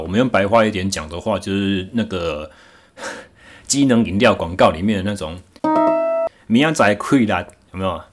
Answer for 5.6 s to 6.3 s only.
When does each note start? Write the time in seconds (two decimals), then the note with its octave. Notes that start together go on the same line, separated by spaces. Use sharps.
5.64 D#4
5.76 E5
5.87 E5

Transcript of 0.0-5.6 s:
我们用白话一点讲的话，就是那个机能饮料广告里面的那种